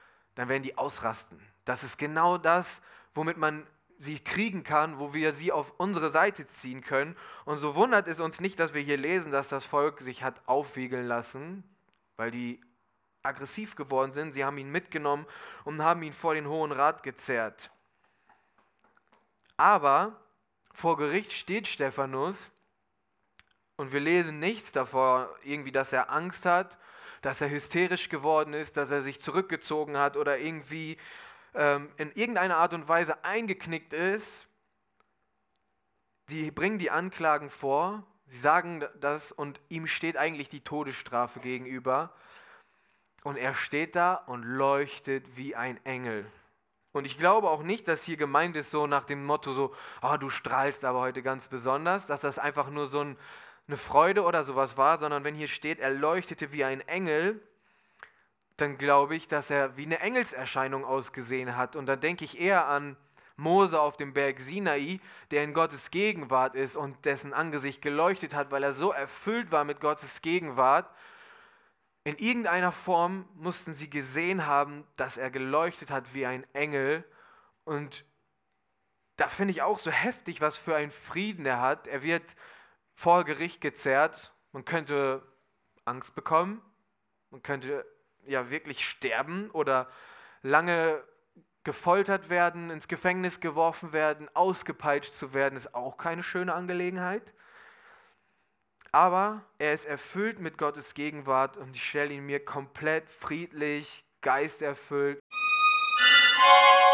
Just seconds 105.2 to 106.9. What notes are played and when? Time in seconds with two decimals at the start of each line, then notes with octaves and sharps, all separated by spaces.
105.36 D#6
106.00 F6 F#6 A6 B6
106.38 C#5 F#5 G#5 C6